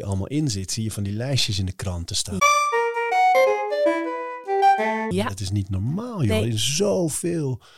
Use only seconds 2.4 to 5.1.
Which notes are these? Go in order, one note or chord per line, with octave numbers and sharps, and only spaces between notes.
D6
A#4
A#4
F#5
C5
G#4
D5
E4
B4
G4
G5
A3